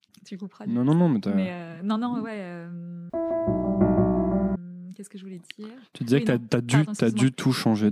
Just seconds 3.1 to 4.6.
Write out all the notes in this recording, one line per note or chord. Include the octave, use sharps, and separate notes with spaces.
E4
E4
B1
G3
B1
B1
E4
G3